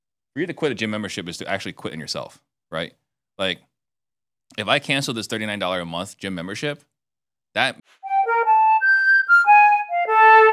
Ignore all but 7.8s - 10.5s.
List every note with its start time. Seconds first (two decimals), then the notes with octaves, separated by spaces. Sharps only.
8.03 G5
8.26 A#4
8.45 A5
8.81 G6
9.29 F6
9.46 G#5
9.90 F5
10.06 A4